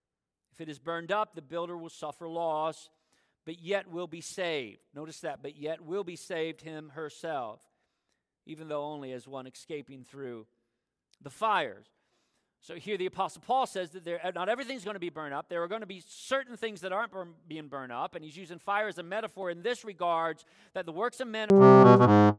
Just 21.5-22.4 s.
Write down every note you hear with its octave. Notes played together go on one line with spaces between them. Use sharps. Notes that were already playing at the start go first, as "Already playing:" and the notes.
Already playing: G3
C3
B2
B2
G#2